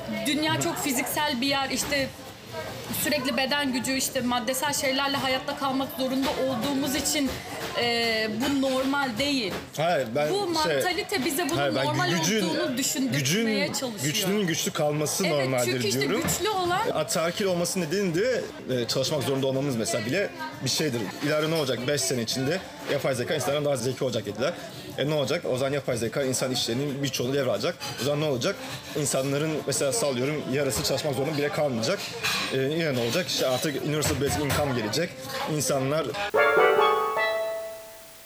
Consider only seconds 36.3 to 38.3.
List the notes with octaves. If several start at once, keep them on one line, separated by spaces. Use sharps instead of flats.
A4 A#4 C#5 D5 F5
G4 A4 B4 F#5
G#4 A5 C#6
E5 A5